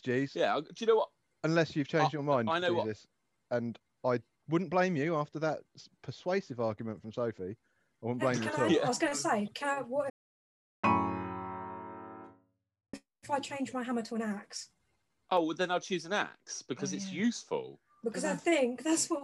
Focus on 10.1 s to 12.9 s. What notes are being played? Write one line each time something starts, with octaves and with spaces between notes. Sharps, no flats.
F#2 A2 G#5 B5 C#6 D#7